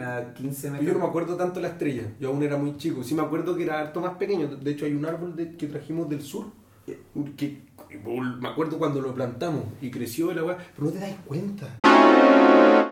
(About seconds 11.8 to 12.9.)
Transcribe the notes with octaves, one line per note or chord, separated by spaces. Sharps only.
A3 C4 C#4 D#4 F4 F#4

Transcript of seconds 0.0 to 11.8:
a 15 Yo metros? no me acuerdo tanto la estrella, yo aún era muy chico. Sí me acuerdo que era harto más pequeño. De hecho, hay un árbol de- que trajimos del sur, que me acuerdo cuando lo plantamos y creció la weá, pero no te das cuenta.